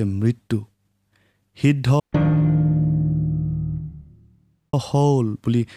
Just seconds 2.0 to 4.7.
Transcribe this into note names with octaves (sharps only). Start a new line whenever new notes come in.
D1 D#3 F3 D4